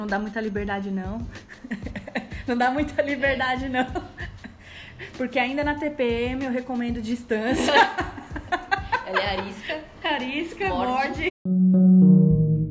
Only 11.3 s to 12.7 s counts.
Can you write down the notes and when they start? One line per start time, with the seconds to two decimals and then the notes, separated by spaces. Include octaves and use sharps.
11.45 F#3
11.74 F#3
12.02 D#3
12.30 A1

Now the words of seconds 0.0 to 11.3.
Não dá muita liberdade, não. não dá muita liberdade, não. Porque ainda na TPM eu recomendo distância. Ela é arisca, Carisca, Morde.